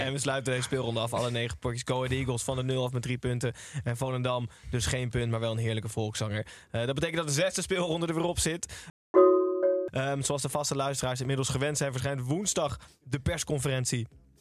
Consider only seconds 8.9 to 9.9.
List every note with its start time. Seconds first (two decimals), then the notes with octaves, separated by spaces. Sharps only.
9.14 E4 F#4 A4 C#5 C6 D#6
9.63 C#5